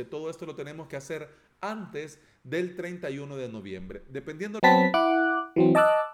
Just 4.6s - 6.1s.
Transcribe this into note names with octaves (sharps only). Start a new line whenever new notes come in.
F#3 B3 C4 B4 A5 B6
E4 F#5 D6 F#6
E3 F#3 C4
D#5 A5 D6 E6 F#6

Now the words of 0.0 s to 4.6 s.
todo esto lo tenemos que hacer antes del 31 de noviembre. Dependiendo